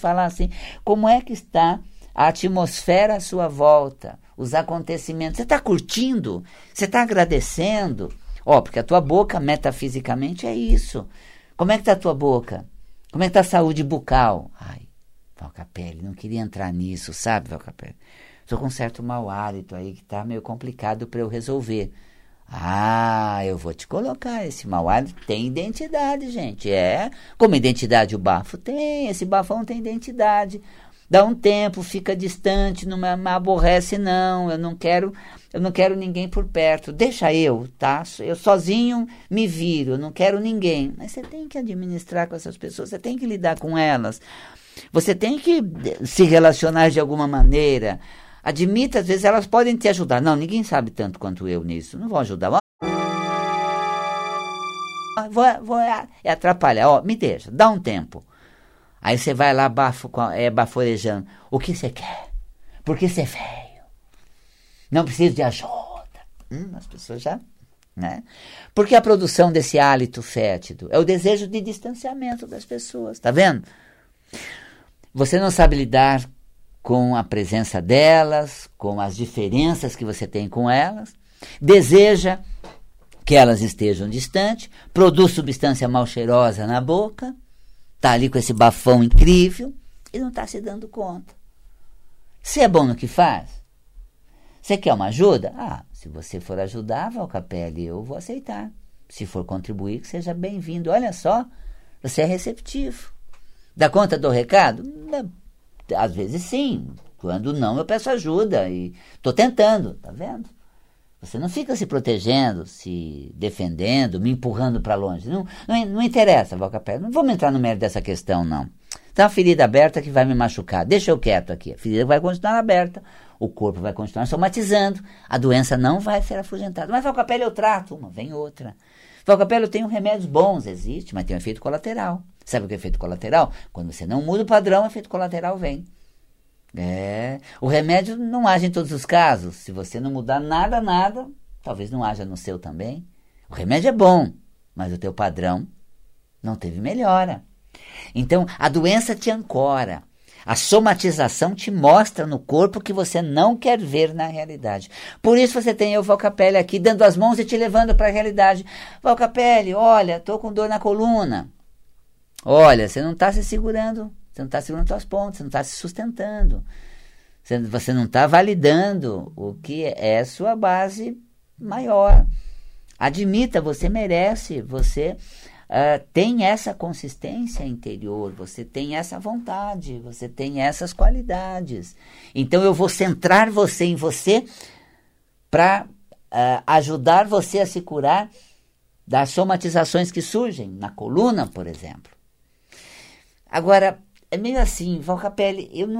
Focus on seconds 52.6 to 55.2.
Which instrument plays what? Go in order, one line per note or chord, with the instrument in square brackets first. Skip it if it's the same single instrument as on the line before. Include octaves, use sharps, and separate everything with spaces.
[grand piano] E3 F#3 [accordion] G#4 D5 E5 [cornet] G#5 [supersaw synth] D6